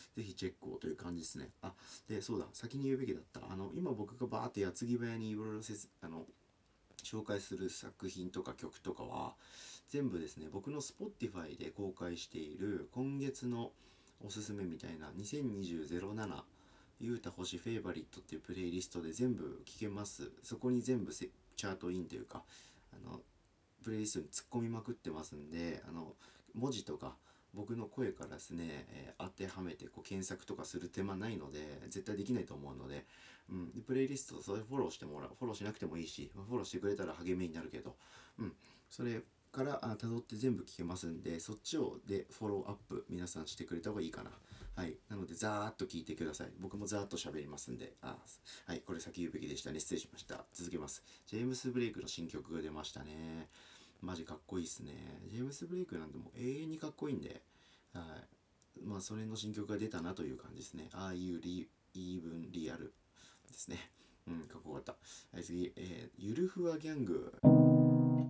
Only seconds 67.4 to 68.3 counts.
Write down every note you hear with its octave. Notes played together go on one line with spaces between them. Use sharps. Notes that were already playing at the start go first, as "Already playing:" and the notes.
C3 D#3 B3